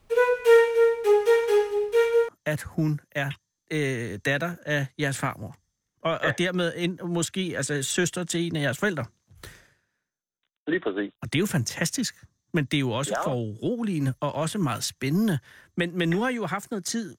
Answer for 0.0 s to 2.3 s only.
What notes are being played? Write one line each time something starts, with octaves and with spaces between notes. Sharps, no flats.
A#4
B4
A#4
A#4
G#4
A#4
G#4
G#4
A#4
A#4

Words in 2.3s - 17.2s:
at hun er øh, datter af jeres farmor. Og, og dermed en, måske altså, søster til en af jeres forældre. Lige præcis. Og det er jo fantastisk. Men det er jo også ja. Foruroligende og også meget spændende. Men, men nu har I jo haft noget tid.